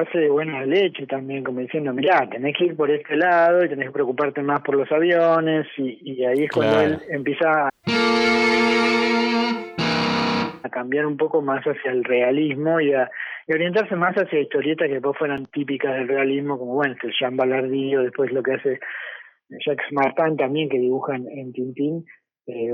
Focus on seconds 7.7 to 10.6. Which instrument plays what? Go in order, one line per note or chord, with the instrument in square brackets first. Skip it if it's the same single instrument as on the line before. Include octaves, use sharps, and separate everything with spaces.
[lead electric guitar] A#3 [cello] F4 A4
[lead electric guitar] E3 A#3